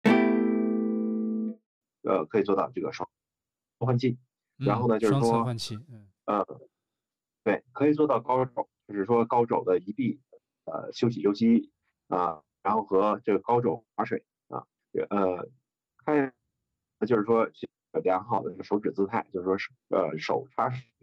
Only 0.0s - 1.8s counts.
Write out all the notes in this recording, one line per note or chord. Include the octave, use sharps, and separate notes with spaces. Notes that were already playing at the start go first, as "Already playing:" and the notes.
A3 B3 E4 G4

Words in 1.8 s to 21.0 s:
呃可以做到这个双换气，然后呢就是说换气，嗯呃对，可以做到高肘，就是说高肘的移臂呃休息休息啊，然后和这个高肘划水啊呃看就是说良好的这个手指姿态，就是说是呃手插